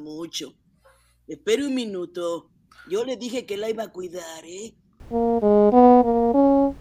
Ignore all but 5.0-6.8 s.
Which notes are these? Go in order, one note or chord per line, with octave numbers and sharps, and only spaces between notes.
A#3
G#3
B3
A#3
C#4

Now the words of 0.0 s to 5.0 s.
mucho. Espere un minuto. Yo le dije que la iba a cuidar, ¿eh?